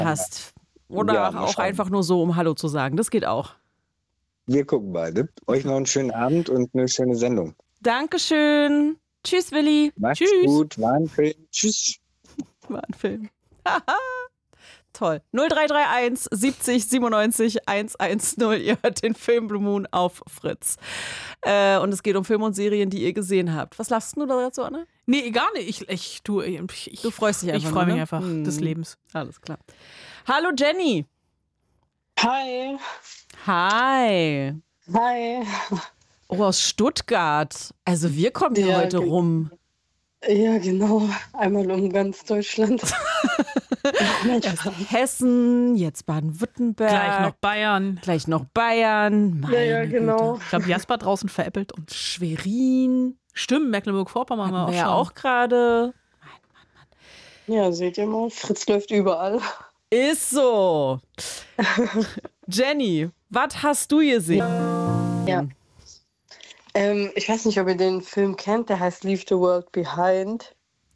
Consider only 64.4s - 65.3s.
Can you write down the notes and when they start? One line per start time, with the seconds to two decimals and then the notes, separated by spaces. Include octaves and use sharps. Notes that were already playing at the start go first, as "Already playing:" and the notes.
Already playing: F3 A#3
64.59 D4
64.86 A#2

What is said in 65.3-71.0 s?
Ja. Ähm, ich weiß nicht, ob ihr den Film kennt, der heißt Leave the World Behind.